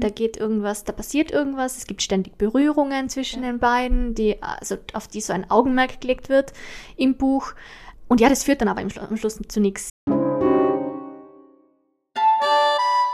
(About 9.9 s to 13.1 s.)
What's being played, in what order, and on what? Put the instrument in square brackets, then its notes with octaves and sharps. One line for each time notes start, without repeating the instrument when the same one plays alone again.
[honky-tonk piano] C#3 G#3 E4 [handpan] D4 C5
[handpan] C#4 D#4 [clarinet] F#4 [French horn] G4
[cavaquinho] F5 A5 B5
[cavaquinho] G4 A5 [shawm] D5
[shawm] B5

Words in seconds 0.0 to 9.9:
da geht irgendwas, da passiert irgendwas, es gibt ständig Berührungen zwischen ja. den beiden, die, also auf die so ein Augenmerk gelegt wird im Buch. Und ja, das führt dann aber im, am Schluss zu nichts.